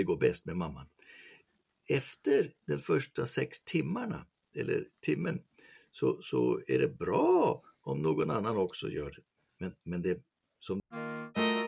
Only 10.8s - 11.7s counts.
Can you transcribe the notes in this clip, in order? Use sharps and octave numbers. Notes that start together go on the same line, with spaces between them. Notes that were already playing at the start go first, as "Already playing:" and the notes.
D#3 A#3 F4
A3 F4 F#4 A4 A#4 D#5 G5